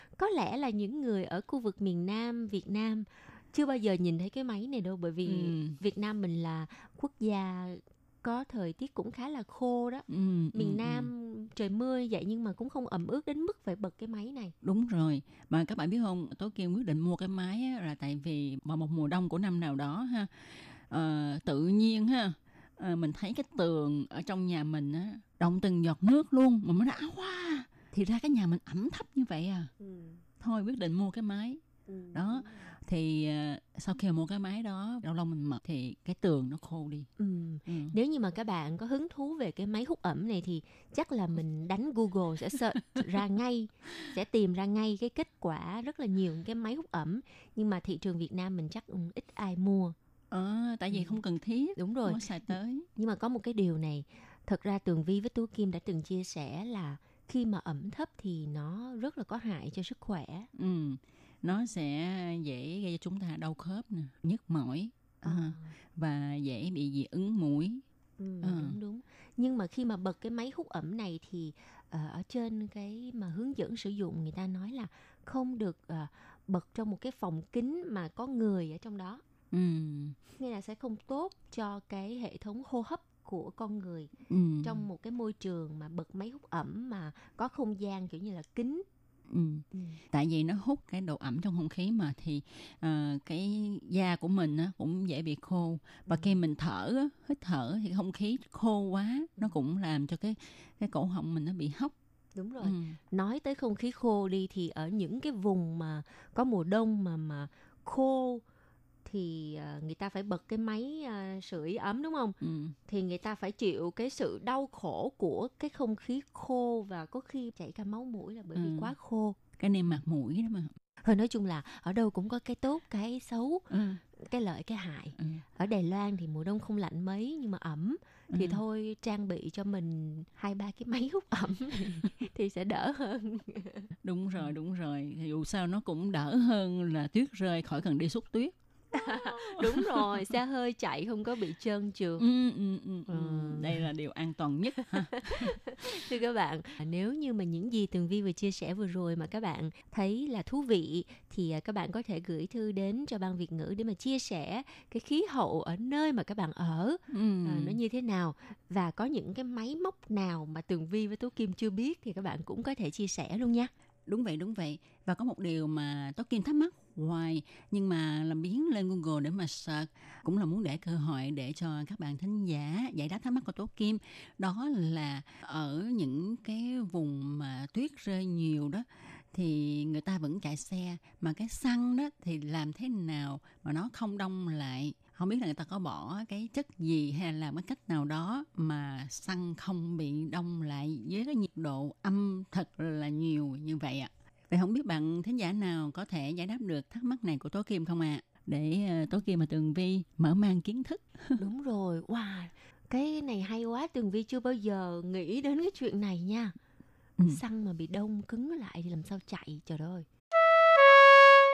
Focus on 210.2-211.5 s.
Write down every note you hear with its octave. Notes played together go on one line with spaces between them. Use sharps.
E5
C#5